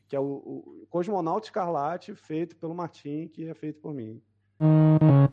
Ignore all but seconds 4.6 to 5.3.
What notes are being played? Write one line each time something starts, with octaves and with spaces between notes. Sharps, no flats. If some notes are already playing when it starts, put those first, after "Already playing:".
Already playing: D#3
D#3
C#3